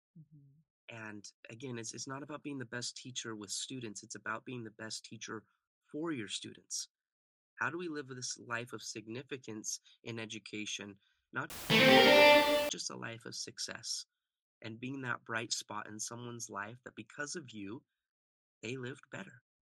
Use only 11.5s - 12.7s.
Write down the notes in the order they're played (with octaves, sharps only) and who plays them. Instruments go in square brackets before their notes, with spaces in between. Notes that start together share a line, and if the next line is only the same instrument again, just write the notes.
[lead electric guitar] A3
C4
G4
A#4
D4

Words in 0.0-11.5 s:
Mm-hmm. And again, it's it's not about being the best teacher with students, it's about being the best teacher for your students. How do we live this life of significance in education, not